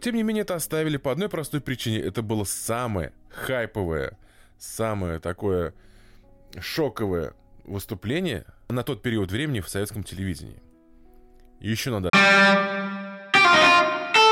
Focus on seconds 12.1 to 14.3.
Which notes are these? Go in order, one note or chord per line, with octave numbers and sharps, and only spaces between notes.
G3
G4
F4
D#4
F4
A4